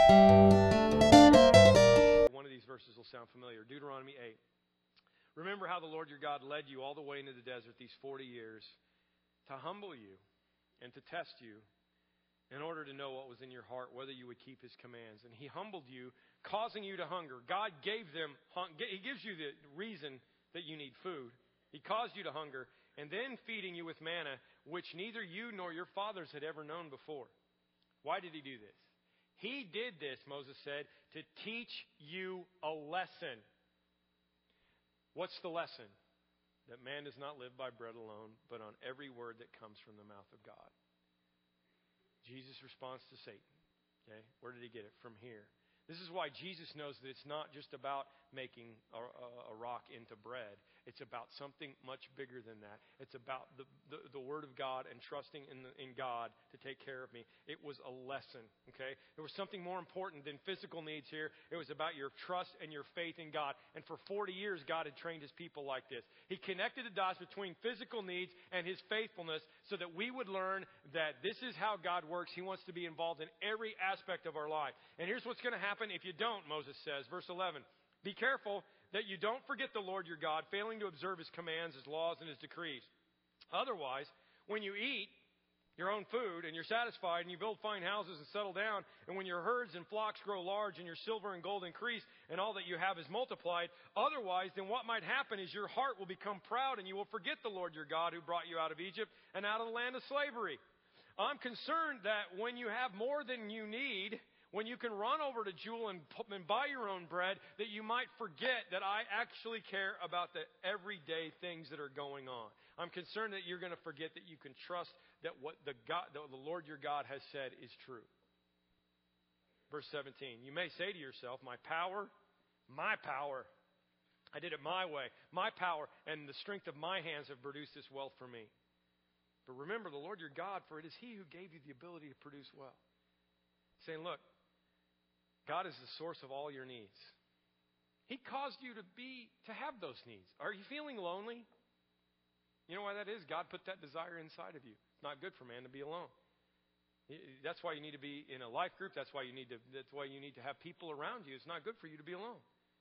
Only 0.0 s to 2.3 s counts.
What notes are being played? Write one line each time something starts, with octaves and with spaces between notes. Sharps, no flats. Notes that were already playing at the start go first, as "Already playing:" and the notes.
Already playing: E5 G5
G3
G2
D4
A3
D2
E5
D4 D5 F5
A#3 C5 E5
G2 C5 E5
C5
A#2 A#4 D5
D4